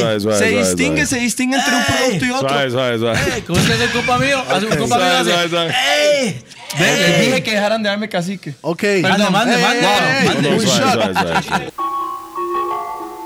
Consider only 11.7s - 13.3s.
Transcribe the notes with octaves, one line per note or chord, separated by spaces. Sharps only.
E4 G5 G#5 C#6 E6
C6 E6
F4 A#5 C#6
G#4 B4 G5 G#5 C#6
G#4 F5 F#5 A5
E4 A5 E6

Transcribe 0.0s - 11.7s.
suave, suave, se suave, distingue, suave. se distingue entre un Ey. producto y otro. Suave, suave, suave. Ey, ¿Cómo es el compa mío? Hace un compa mío Suave, hace. suave, suave. ¡Ey! Ve, les dije que dejaran de darme cacique. Ok. Perdón, mande, Ey, mande, ey, ey, mande. Un shot. suave, suave, suave.